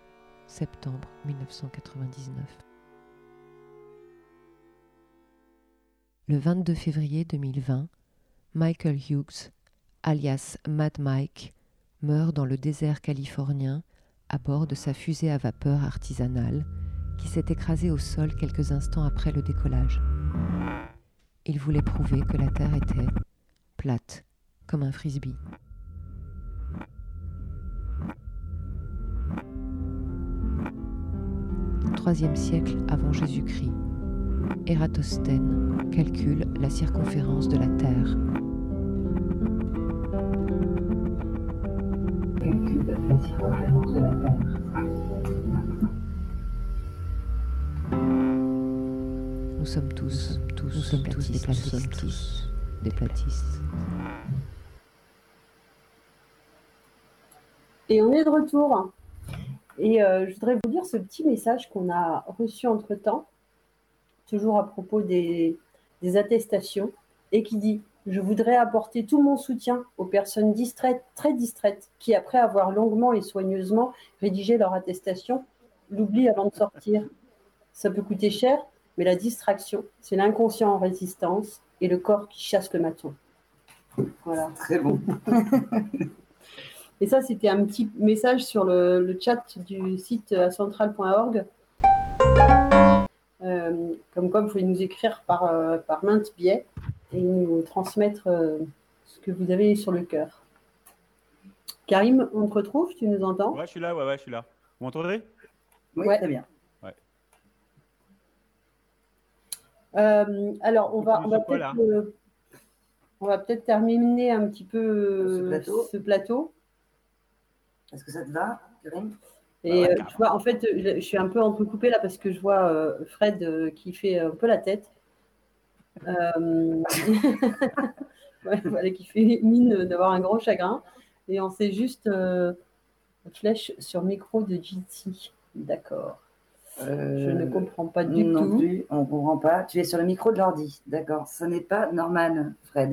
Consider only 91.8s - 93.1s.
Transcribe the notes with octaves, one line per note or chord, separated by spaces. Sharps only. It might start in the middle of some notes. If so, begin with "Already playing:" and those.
G5
C2 A#4 C5
A#4 D5 G#5
C#4 G5
G2 C#5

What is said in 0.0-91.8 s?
septembre 1999. Le 22 février 2020, Michael Hughes alias Mad Mike, meurt dans le désert californien à bord de sa fusée à vapeur artisanale qui s'est écrasée au sol quelques instants après le décollage. Il voulait prouver que la Terre était plate, comme un frisbee. Troisième siècle avant Jésus-Christ, Ératosthène calcule la circonférence de la Terre Nous sommes tous, tous, sommes tous des platistes. Des platistes. Et on est de retour. Et euh, je voudrais vous dire ce petit message qu'on a reçu entre-temps, toujours à propos des, des attestations, et qui dit je voudrais apporter tout mon soutien aux personnes distraites, très distraites, qui, après avoir longuement et soigneusement rédigé leur attestation, l'oublient avant de sortir. Ça peut coûter cher, mais la distraction, c'est l'inconscient en résistance et le corps qui chasse le maton. Voilà. Très bon. et ça, c'était un petit message sur le, le chat du site central.org.